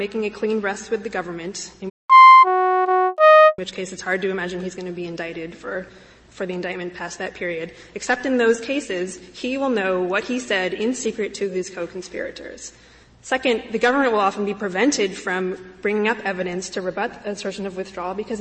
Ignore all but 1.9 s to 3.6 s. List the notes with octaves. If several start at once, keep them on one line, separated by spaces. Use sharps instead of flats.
C6
F#4
F#4
D#5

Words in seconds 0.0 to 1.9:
making a clean breast with the government, in